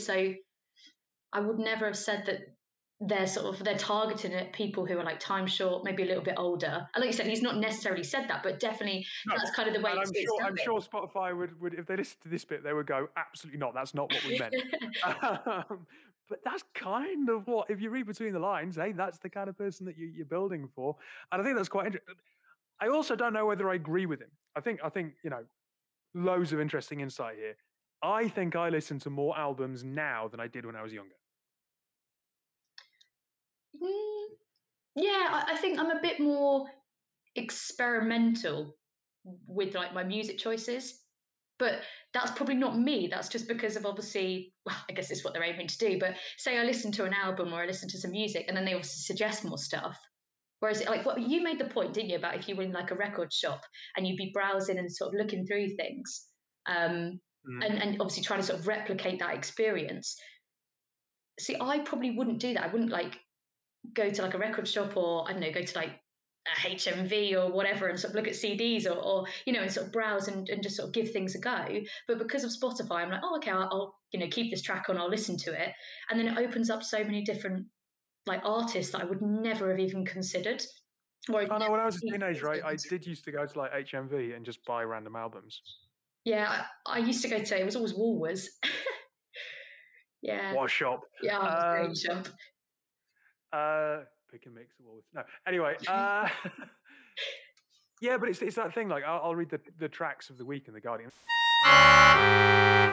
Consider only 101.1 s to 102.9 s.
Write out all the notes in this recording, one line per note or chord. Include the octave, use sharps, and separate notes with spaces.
A#5
D2 C#4 D5 C6 E6 F#6
G#2 G4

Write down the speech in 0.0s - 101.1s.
So I would never have said that they're sort of they're targeting at people who are like time short, maybe a little bit older. And like you said, he's not necessarily said that, but definitely no, that's kind of the way. I'm sure, I'm sure Spotify would, would if they listened to this bit, they would go, absolutely not. That's not what we meant. um, but that's kind of what, if you read between the lines, hey, that's the kind of person that you, you're building for. And I think that's quite interesting. I also don't know whether I agree with him. I think I think you know, loads of interesting insight here. I think I listen to more albums now than I did when I was younger. Mm, yeah, I, I think I'm a bit more experimental with like my music choices but that's probably not me that's just because of obviously well i guess it's what they're aiming to do but say i listen to an album or i listen to some music and then they also suggest more stuff Whereas, like, what you made the point, didn't you, about if you were in like a record shop and you'd be browsing and sort of looking through things, um, mm. and, and obviously trying to sort of replicate that experience. See, I probably wouldn't do that. I wouldn't like go to like a record shop or I don't know, go to like a HMV or whatever and sort of look at CDs or, or you know, and sort of browse and, and just sort of give things a go. But because of Spotify, I'm like, oh, okay, I'll, I'll, you know keep this track on, I'll listen to it, and then it opens up so many different like artists that I would never have even considered. I know when I was a teenager, right, I did used to go to like HMV and just buy random albums. Yeah, I, I used to go to it was always Woolworths. yeah. What shop? Yeah, um, great shop. Uh, pick and mix of Woolworths. No, anyway. Uh, yeah, but it's it's that thing. Like I'll, I'll, read the, the tracks of the week in the Guardian.